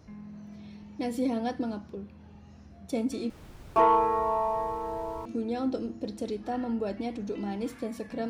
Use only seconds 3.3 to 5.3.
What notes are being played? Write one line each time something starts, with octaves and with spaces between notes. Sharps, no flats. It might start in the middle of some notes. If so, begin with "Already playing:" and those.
A3 E4 A#4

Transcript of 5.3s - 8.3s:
ibunya untuk bercerita membuatnya duduk manis dan segera